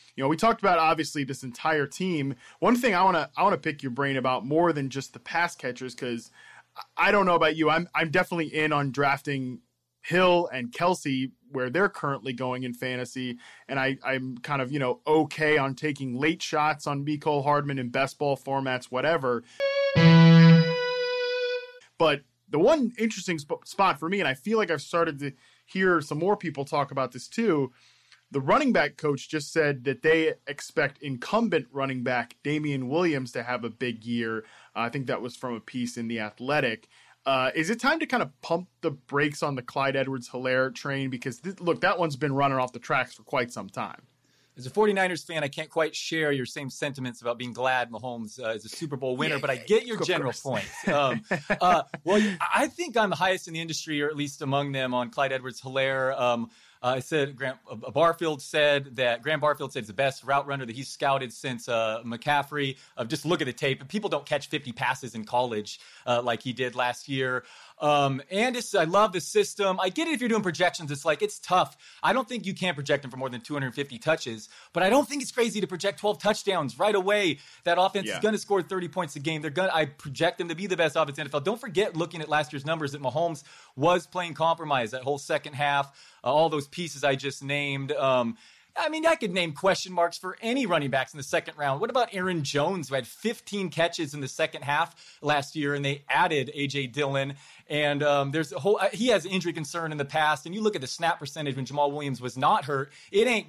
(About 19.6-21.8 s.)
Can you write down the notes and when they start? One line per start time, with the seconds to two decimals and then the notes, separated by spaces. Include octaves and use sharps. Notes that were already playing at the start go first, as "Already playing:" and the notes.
Already playing: C#5
19.96 E3 B4